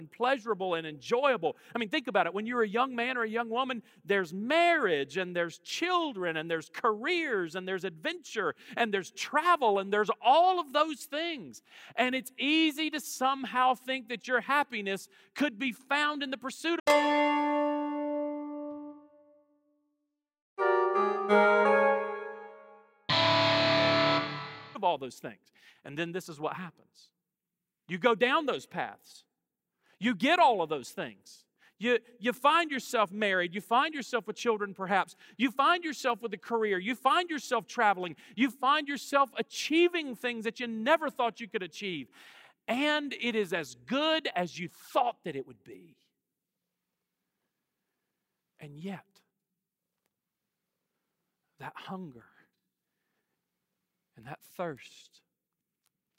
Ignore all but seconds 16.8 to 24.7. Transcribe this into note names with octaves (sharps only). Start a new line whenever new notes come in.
D4 C#5 D5
F#4 G4 A#4 D5
G#3 G4 G#4
G#3 A#4
A4 C#5 G#5
D3 E4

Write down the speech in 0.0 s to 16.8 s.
and pleasurable and enjoyable. I mean, think about it. When you're a young man or a young woman, there's marriage and there's children and there's careers and there's adventure and there's travel and there's all of those things. And it's easy to somehow think that your happiness could be found in the pursuit